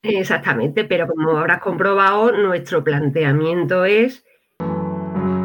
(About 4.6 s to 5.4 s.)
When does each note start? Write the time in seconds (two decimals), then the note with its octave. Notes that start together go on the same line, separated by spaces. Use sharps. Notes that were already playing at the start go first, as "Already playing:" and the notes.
Already playing: F#2 E3 A3
5.15 F#2 C#3 F#3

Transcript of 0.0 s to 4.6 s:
Exactamente, pero como habrás comprobado, nuestro planteamiento es